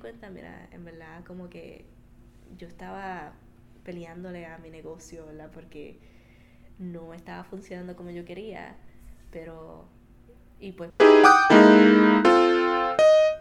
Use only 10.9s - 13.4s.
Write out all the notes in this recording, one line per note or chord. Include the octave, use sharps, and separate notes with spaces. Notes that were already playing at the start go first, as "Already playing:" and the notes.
D#4 E4 G4 G#4 B4
F#5 G5 D6 D#6 F#6 G6
G#3 A#3 D#4 E4 A4
C4 F4 A4
D#5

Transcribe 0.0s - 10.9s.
cuenta, mira, en verdad, como que yo estaba peleándole a mi negocio, ¿verdad? Porque no estaba funcionando como yo quería, pero. Y pues